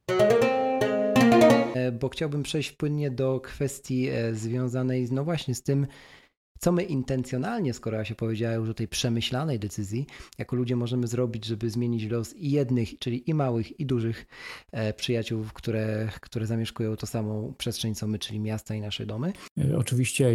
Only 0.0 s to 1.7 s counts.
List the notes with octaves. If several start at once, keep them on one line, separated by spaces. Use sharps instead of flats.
F#3
G#3
A#3
C4
G#3
C4
A#3
F4
D#4
C#4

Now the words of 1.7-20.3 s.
bo chciałbym przejść płynnie do kwestii związanej no właśnie z tym, co my intencjonalnie, skoro ja się powiedziałem już o tej przemyślanej decyzji, jako ludzie możemy zrobić, żeby zmienić los i jednych, czyli i małych, i dużych e, przyjaciół, które, które zamieszkują to samą przestrzeń, co my, czyli miasta i nasze domy? E, oczywiście,